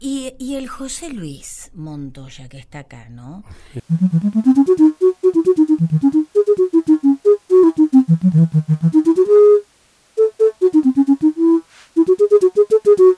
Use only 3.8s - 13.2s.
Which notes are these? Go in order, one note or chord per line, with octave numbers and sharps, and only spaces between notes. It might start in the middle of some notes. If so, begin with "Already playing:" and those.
E3
F#3
E3
G#3
A3
C4
C#4
F#4
D#4
F#4
F#4
E4
F#4
D#4
D#4
E3
D#3
C#4
D#4
G#4
G#4
F#4
E4
D#4
C#4
G#4
F#4
E4
D#4
C4
E3
F#3
D#3
E3
D#3
D#3
E3
D#4
E4
F#4
G#4
A4
A4
F#4
D#4
C4
C#4
C#4
D#4
E4
E4
F#4
G#4
G#4
F#4
G#4
A4
G#4
F#4